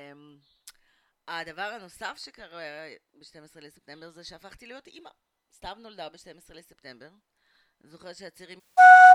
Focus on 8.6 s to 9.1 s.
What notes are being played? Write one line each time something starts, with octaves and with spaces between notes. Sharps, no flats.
F#5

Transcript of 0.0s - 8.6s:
um, הדבר הנוסף שקרה ב-12 לספטמבר זה שהפכתי להיות אימא. סתיו נולדה ב-12 לספטמבר. זוכרת שהצירים